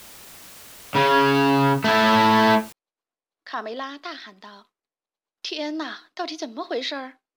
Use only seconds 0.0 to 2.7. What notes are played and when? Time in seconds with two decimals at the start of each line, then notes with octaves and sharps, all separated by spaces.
0.96 C#3
1.84 A3 E4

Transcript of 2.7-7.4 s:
卡梅拉大喊道：“天哪，到底怎么回事？